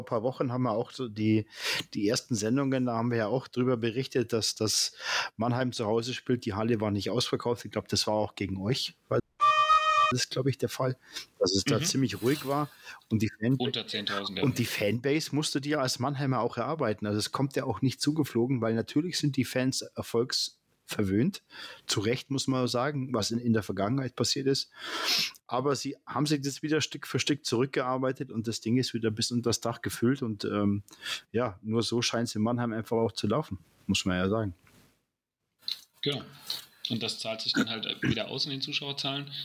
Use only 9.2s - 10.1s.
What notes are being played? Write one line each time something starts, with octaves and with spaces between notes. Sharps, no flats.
D#5 D6
D#6
D6